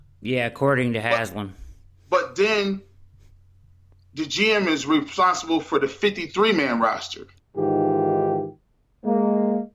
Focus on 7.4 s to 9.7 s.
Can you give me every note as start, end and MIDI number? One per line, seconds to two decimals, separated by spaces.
7.57 8.47 44
7.57 8.47 51
7.57 8.47 52
7.57 8.47 65
7.57 8.47 67
9.05 9.61 56
9.05 9.61 58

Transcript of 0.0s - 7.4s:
Yeah, according to Haslam. But, but then the GM is responsible for the 53 man roster.